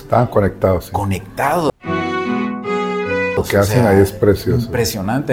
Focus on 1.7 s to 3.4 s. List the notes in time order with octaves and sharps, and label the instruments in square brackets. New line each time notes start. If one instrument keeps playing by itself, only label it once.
[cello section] F#2 E3 B3 F#4
B2 G#3 B3
B2 F#3 B3 G#4
F#2 B4